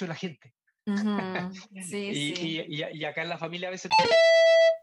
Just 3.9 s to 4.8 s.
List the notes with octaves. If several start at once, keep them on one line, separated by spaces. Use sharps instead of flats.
A5
C5
A#4
E5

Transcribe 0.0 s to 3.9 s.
de la gente. sí, y, Y, acá en la familia a veces